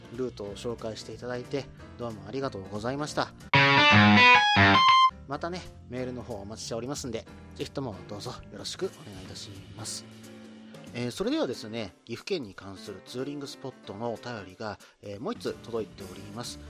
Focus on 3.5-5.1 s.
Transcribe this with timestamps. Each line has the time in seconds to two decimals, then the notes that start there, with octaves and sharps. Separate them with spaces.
3.55 C#3
3.78 D4
3.92 G#2
4.17 B3
4.36 G#5
4.56 G2
4.75 C6
4.89 C6